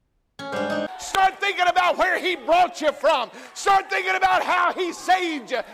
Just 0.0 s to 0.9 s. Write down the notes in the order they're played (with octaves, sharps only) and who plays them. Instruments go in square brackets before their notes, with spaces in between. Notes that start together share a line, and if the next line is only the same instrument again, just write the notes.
[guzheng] C#4
[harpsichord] G#2 G3 [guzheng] D4 C5
[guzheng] D4 D#4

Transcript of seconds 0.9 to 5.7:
Start thinking about where He brought you from. Start thinking about how He saved you.